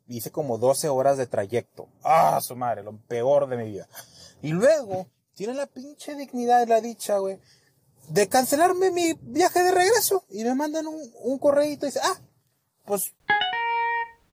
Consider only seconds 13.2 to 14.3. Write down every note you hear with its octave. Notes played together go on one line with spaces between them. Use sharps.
G#4
F#5
A#4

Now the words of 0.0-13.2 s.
hice como 12 horas de trayecto. Ah, su madre, lo peor de mi vida. Y luego, tienen la pinche dignidad y la dicha, güey, de cancelarme mi viaje de regreso. Y me mandan un, un correíto y dice, ah, pues